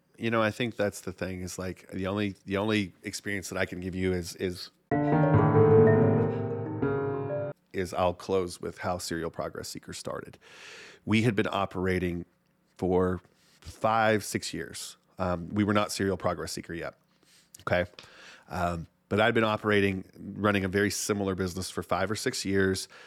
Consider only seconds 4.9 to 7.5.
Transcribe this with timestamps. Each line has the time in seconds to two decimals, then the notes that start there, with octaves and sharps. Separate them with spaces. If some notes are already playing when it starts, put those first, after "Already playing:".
4.91 D3 F5
5.07 D#3 F5
5.23 C#5
5.34 A2 G#4
5.54 G#2 A4
5.71 A#2 A4
5.87 E5
5.96 C3
6.02 C#5
6.18 A#4
6.34 A#4
6.50 A#4
6.66 D#4
6.82 C#3 A#4
6.98 F#4
7.13 F#4
7.30 D5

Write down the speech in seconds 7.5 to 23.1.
is I'll close with how Serial Progress Seeker started we had been operating for five, six years. Um, we were not serial progress seeker yet. Okay. Um, but I'd been operating, running a very similar business for five or six years